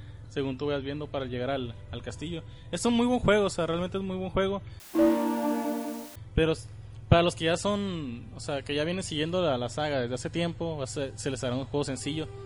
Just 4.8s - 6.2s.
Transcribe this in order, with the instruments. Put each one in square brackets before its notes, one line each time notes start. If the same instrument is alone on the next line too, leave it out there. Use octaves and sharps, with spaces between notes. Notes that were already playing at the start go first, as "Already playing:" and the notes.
[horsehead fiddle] A#3 D4 [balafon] E4 D5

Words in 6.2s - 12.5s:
pero para los que ya son, o sea, que ya vienen siguiendo la, la saga desde hace tiempo, se les hará un juego sencillo,